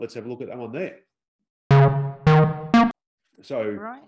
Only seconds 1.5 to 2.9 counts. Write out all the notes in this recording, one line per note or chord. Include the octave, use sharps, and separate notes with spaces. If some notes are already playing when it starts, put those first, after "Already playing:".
C#3
D#3
A#3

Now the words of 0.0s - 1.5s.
Let's have a look at that one there.